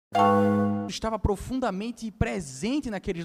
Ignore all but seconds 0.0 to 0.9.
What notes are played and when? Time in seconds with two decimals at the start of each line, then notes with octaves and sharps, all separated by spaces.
0.15 G#2 A4 B4 F5 G5 C#6